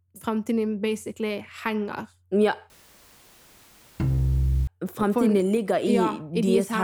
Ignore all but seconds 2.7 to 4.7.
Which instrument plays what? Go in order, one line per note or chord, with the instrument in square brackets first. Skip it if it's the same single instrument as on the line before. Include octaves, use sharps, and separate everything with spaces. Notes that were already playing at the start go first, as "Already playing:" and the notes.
[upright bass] C2 F2